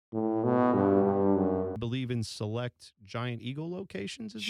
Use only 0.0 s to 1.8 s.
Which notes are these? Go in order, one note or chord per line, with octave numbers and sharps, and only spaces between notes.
A2
B2
G2
G2
F#2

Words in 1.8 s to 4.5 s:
believe in select Giant Eagle locations, is